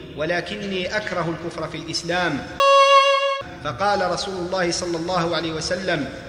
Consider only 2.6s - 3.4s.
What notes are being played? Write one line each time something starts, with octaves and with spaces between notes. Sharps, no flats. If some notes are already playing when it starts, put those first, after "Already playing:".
Already playing: C#5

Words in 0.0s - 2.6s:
ولكني أكره الكفر في الإسلام.